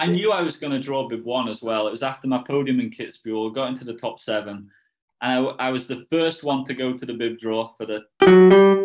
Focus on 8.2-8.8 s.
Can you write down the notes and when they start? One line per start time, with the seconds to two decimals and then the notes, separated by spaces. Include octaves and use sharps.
8.22 G4
8.27 F#3 F#4
8.51 G3 G4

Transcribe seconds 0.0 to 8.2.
I be. knew I was going to draw bib one as well. It was after my podium in Kitzbühel, got into the top seven, and I, I was the first one to go to the bib draw for the